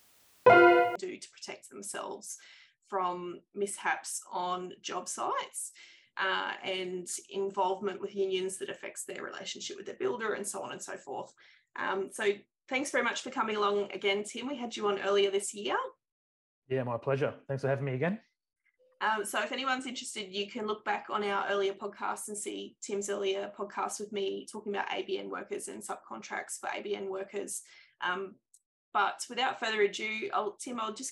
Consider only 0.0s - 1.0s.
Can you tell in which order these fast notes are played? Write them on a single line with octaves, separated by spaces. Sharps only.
B4 F5 F4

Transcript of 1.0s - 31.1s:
do to protect themselves from mishaps on job sites uh, and involvement with unions that affects their relationship with their builder and so on and so forth. Um, so, thanks very much for coming along again, Tim. We had you on earlier this year. Yeah, my pleasure. Thanks for having me again. Um, so, if anyone's interested, you can look back on our earlier podcast and see Tim's earlier podcast with me talking about ABN workers and subcontracts for ABN workers. Um, but without further ado, I'll, Tim, I'll just